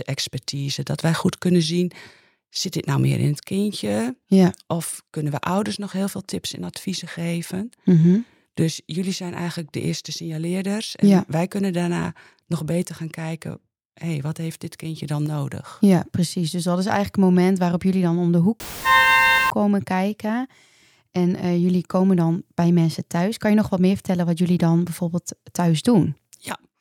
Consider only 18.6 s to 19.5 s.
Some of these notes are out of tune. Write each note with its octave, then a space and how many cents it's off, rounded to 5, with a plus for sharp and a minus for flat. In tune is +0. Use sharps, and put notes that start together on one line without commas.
C5 +0 A#5 -35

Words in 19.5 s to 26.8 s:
komen kijken. En eh, jullie komen dan bij mensen thuis. Kan je nog wat meer vertellen wat jullie dan bijvoorbeeld thuis doen?